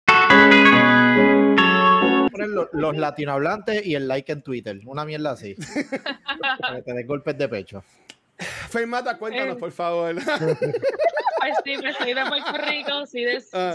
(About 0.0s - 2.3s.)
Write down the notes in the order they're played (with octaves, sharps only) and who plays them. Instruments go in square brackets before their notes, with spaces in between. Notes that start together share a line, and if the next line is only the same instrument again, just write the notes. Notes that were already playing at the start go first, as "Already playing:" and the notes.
[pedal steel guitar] F#4 A4
[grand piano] G#3 C#4 [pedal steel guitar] G#4 B4
[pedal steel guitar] G#4 B4
C#5
[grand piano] B2 [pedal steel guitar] G#4 B4
[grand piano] G#3 C#4
[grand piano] F#3 [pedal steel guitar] A4 C#5
[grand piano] A3 C#4 F#4 B4